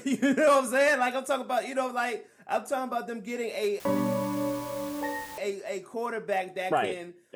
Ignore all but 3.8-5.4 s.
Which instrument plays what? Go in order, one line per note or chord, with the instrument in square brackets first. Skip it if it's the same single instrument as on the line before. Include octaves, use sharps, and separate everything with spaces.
[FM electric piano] B2 G3 B5 [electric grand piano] D4 C#5
[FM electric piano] B4 A5 A#6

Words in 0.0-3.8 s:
you know what I'm saying? Like I'm talking about, you know, like I'm talking about them getting a